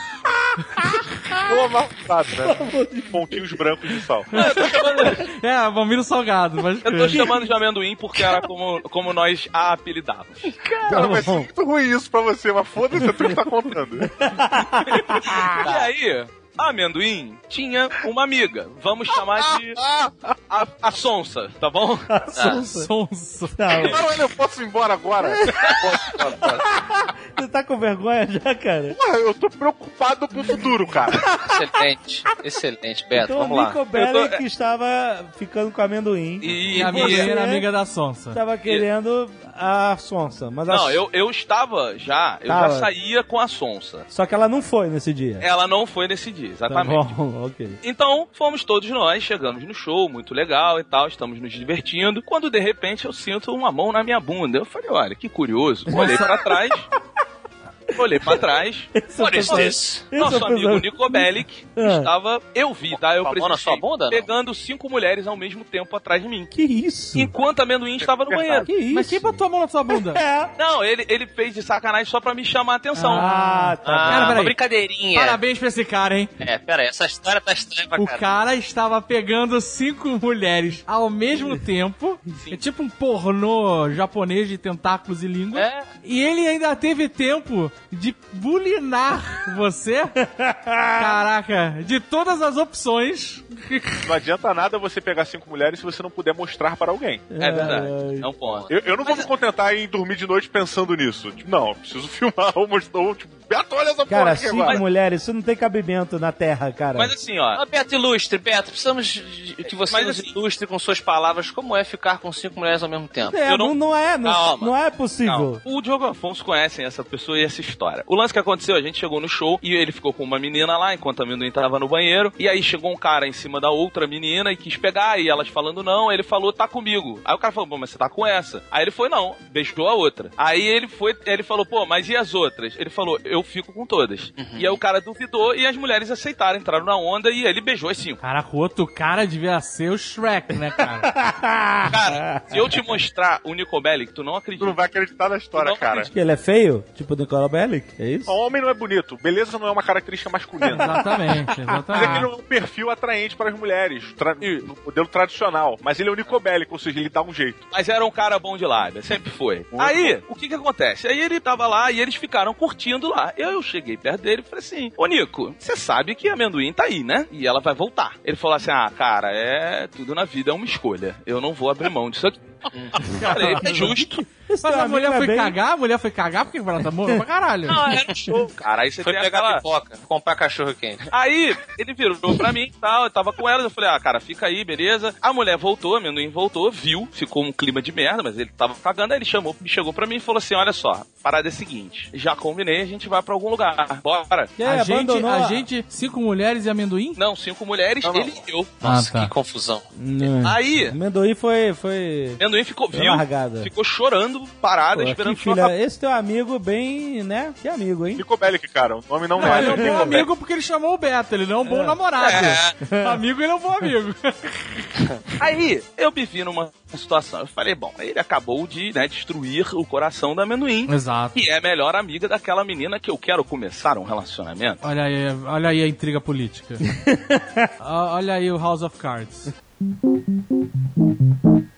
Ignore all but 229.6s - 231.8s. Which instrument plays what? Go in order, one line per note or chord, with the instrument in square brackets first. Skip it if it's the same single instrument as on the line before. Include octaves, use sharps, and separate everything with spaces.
[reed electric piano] G3
C4 F#4
G3
C4 F#4
C3
E3 A3 D#4
C3
E3 A3 D#4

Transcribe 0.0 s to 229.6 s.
Tô amarrado, né? Pontinhos brancos de sal. é, mamilo salgado, mas. Eu tô chamando de amendoim porque era como, como nós a apelidávamos. Cara, vai ser muito ruim isso pra você, mas foda-se, é tu que tá contando. E aí, amendoim tinha uma amiga. Vamos chamar de a, a Sonsa, tá bom? Sonso. Não, Caralho, eu posso ir embora agora? Posso, posso, posso. você tá com vergonha já, cara? Porra, eu tô preocupado com o futuro, cara. Excelente, excelente, Beto. Então o vamos lá. Nico Bellic estava ficando com amendoim. E, E a e- você- era amiga da Sonsa. Estava querendo a Sonsa, mas a... Não, eu, eu estava já, eu Tava. já saía com a Sonsa. Só que ela não foi nesse dia. Ela não foi nesse dia, Tá exatamente. bom, ok. Então, fomos todos nós, chegamos no show, muito legal e tal, estamos nos divertindo, quando de repente eu sinto uma mão na minha bunda. Eu falei, olha, que curioso. Olhei pra trás, olhei pra trás, é o What is pessoal- this? esse é nosso o amigo Nico Bellic Ah. estava, eu vi, tá? Eu bunda, não? pegando cinco mulheres ao mesmo tempo atrás de mim. Que isso? Enquanto a amendoim estava no banheiro. Que isso? Mas quem botou a mão na sua bunda? É. Não, ele, ele fez de sacanagem só pra me chamar a atenção. Ah, tá. Ah, Pera, uma peraí. brincadeirinha. Parabéns pra esse cara, hein? É, pera aí, essa história tá estranha pra O caralho. cara estava pegando cinco mulheres ao mesmo tempo. É tipo um pornô japonês de tentáculos e língua. É. E ele ainda teve tempo de bulinar você. Caraca, de todas as opções. Não adianta nada você pegar cinco mulheres se você não puder mostrar para alguém. É verdade, é um ponto. Eu, eu não vou me contentar em dormir de noite pensando nisso. Tipo, não, preciso filmar ou mostrar, ou, tipo, Beto, olha essa Cara, porra aqui cinco agora. mulheres, isso não tem cabimento na Terra, cara. Mas assim, ó. Ó, Beto, ilustre, Beto, precisamos de- que você Mas nos assim- ilustre com suas palavras como é ficar com cinco mulheres ao mesmo tempo. É, eu não... não- é, não, Calma. não é possível. Não, o Diogo Afonso conhecem essa pessoa e essa história. O lance que aconteceu, a gente chegou no show e ele ficou com uma menina lá enquanto a amendoim tava no banheiro. E aí chegou um cara em cima da outra menina e quis pegar. E elas falando não, ele falou, tá comigo. Aí o cara falou, pô, mas você tá com essa. Aí ele foi, não, beijou a outra. Aí ele foi, ele falou, pô, mas e as outras? Ele falou, eu fico com todas. E aí o cara duvidou e as mulheres aceitaram, entraram na onda e ele beijou as cinco. Caraca, o outro cara devia ser o Shrek, né, cara? Cara, se eu te mostrar o Nico Bellic, tu não Tu acredita. não vai acreditar na história, cara. Que ele é feio? Tipo o Nicolau É isso? O homem não é bonito. Beleza não é uma característica masculina. exatamente, Mas é que ele exatamente. não é um perfil atraente para as mulheres, tra- no modelo tradicional. Mas ele é o nicobélico, ou seja, ele dá um jeito. Mas era um cara bom de lábia, sempre foi. Aí, o que que acontece? Aí ele tava lá e eles ficaram curtindo lá. Eu, eu cheguei perto dele e falei assim: Ô Nico, você sabe que a amendoim tá aí, né? E ela vai voltar. Ele falou assim: Ah, cara, é. Tudo na vida é uma escolha. Eu não vou abrir mão disso aqui. Falei, é justo. Mas a mulher é foi bem- cagar? A mulher foi cagar porque ela tá morta pra caralho. Não, era um show, cara. Aí você Foi pegar aquela... pipoca, comprar cachorro quente. Aí, ele virou pra mim e tal, eu tava com ela, eu falei, ah, cara, fica aí, beleza. A mulher voltou, a amendoim voltou, viu, ficou um clima de merda, mas ele tava cagando, aí ele chamou, chegou pra mim e falou assim, olha só, a parada é a seguinte, já combinei, a gente vai pra algum lugar, bora. E aí, a, gente, a gente, cinco mulheres e amendoim? Não, cinco mulheres, Não, não. ele e eu. Nossa, Ah, tá. que confusão. Hum. Aí, Amendoim foi. foi... amendoim ficou, viu, largada. ficou chorando, parada, Pô, esperando filha, esse teu amigo bem, né? Que amigo, hein? Nicobélico, cara. O nome não, Não, é. ele é um bom amigo porque ele chamou o Beto, ele não é um bom namorado. Amigo, ele é um bom amigo. Aí, eu me vi numa situação, eu falei, bom, ele acabou de, né, destruir o coração da amendoim. Exato. E é a melhor amiga daquela menina que eu quero começar um relacionamento. Olha aí, olha aí a intriga política. Olha aí o House of Cards.